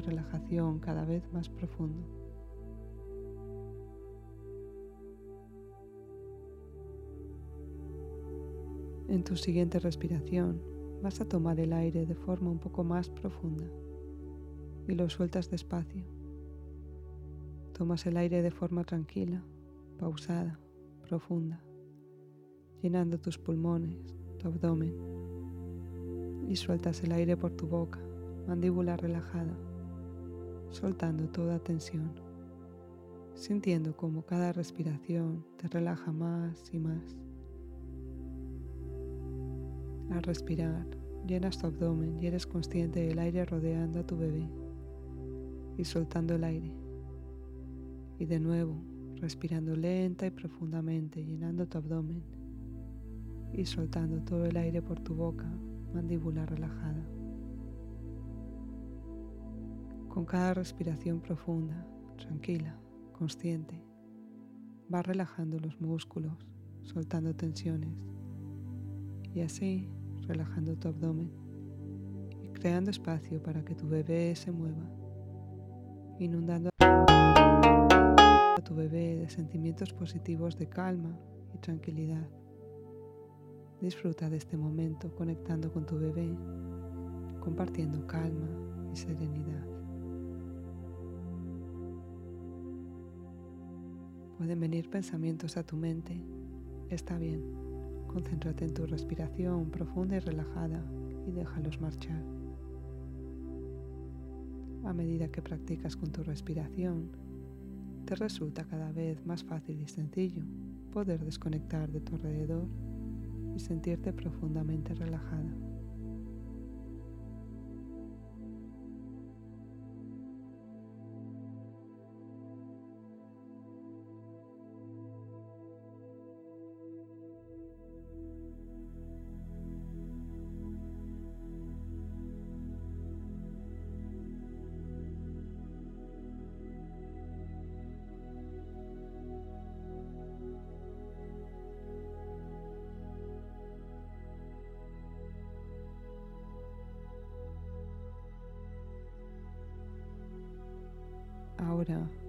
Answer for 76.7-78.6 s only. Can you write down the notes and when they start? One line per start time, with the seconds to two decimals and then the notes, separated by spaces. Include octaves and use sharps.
76.80 E2 E3 F#3
77.08 D#2 D#3 G#4
77.35 D2 D3 D#4
77.63 A#3
77.90 F#3
78.18 G#4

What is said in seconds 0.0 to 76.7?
de relajación cada vez más profundo. En tu siguiente respiración vas a tomar el aire de forma un poco más profunda y lo sueltas despacio. Tomas el aire de forma tranquila, pausada, profunda, llenando tus pulmones, tu abdomen y sueltas el aire por tu boca, mandíbula relajada, soltando toda tensión, sintiendo como cada respiración te relaja más y más. Al respirar, llenas tu abdomen y eres consciente del aire rodeando a tu bebé y soltando el aire. Y de nuevo, respirando lenta y profundamente, llenando tu abdomen y soltando todo el aire por tu boca, mandíbula relajada. Con cada respiración profunda, tranquila, consciente, vas relajando los músculos, soltando tensiones y así relajando tu abdomen y creando espacio para que tu bebé se mueva, inundando